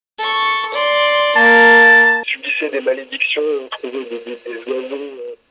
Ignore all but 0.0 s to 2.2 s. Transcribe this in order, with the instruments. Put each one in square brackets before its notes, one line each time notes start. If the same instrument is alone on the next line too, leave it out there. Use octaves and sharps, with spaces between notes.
[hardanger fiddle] A4 C#6
D5 C6
[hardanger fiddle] A#3 [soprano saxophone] A5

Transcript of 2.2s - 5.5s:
subissaient des malédictions, on trouvait des, des, des oiseaux